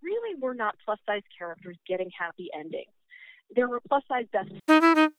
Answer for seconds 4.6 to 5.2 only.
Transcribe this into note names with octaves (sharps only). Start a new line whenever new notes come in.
D#4
E4
D#4